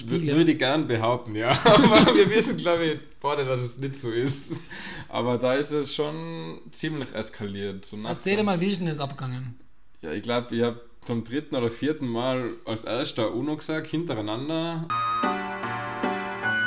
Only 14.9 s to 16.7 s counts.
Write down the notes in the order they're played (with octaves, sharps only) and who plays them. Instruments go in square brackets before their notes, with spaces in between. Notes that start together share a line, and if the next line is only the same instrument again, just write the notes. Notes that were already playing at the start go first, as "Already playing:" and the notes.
Already playing: [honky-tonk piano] A#2 [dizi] D#6
[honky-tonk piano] G3 D4 F#4
A#2
G3 D4 F#4
[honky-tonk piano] A2 [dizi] F#6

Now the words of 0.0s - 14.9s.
Spiel? W ja? Würde ich gern behaupten, ja. Aber wir wissen, glaube ich, beide, dass es nicht so ist. Aber da ist es schon ziemlich eskaliert. Erzähl mal, wie ist denn das abgegangen? Ja, ich glaube, ich habe zum dritten oder vierten Mal als erster Uno gesagt, hintereinander,